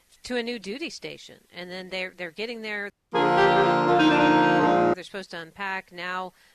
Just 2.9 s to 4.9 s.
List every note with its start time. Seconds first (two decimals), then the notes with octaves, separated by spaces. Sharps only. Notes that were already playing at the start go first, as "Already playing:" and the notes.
3.13 D3 F3 A#3 G#4
3.36 G4
3.53 G4
3.62 F4
3.86 D3 F3 A#3 F4
3.97 D#4
4.09 D4
4.20 D#4
4.59 A#2 F3 G#3